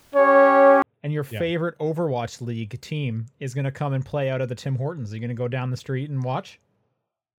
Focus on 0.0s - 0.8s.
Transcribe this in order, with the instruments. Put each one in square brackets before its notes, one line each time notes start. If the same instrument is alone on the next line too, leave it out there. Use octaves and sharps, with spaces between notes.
[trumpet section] C#4 G4 C#5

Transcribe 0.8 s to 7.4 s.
and your Yeah. favorite Overwatch League team is going to come and play out of the Tim Hortons. Are you going to go down the street and watch?